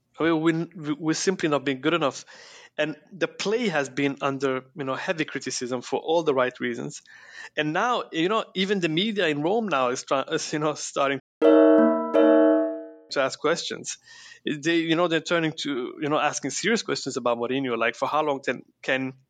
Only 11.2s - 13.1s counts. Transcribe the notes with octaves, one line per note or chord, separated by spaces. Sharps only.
D#4 A#4 C#5 E5
A#3
D#4 A#4 C#5 E5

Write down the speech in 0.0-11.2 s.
I mean, we we're simply not being good enough, and the play has been under you know heavy criticism for all the right reasons. And now, you know, even the media in Rome now is, is you know starting